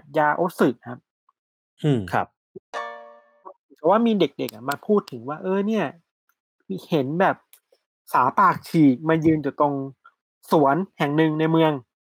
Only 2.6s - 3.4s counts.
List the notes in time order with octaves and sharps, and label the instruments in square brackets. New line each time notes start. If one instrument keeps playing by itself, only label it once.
[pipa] A#3 D5 E5 C#6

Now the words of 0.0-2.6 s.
ยาโอสึครับอืมครับ